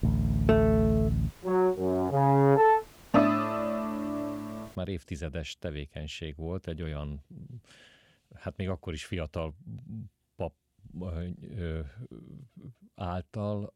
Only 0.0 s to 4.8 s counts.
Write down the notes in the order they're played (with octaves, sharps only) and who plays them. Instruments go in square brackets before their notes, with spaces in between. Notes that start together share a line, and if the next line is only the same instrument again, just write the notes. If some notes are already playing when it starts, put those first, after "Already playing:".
[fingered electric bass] A1 D2
[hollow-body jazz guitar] A3
[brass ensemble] F#3
F#2
C#3
A4
[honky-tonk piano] A2 D4 E5 D#6 E6 A6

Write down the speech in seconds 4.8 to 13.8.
már évtizedes tevékenység volt, egy olyan, hát még akkor is fiatal által,